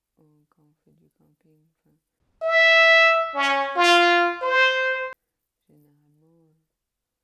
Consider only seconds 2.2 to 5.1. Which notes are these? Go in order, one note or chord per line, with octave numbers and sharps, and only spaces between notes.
E5
C#4
F4
C5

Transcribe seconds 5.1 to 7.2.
Généralement, euh,